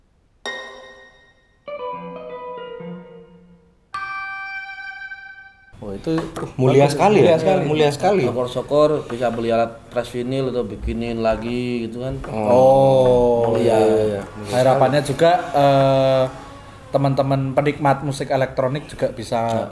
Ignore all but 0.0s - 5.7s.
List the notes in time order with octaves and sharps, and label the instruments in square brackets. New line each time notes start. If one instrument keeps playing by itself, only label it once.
[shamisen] B4 C5 B5 [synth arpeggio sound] A#6
[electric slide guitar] D5
B4
F2
D#5
B4
A#4
F3
[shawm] G5 [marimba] D6